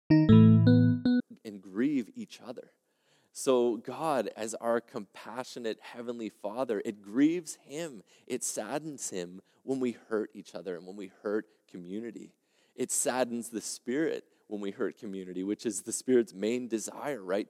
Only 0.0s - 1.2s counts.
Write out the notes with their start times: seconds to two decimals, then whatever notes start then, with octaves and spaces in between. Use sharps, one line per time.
0.10 D#3 D#4
0.29 A2 E3 A3
0.67 B3
1.05 B3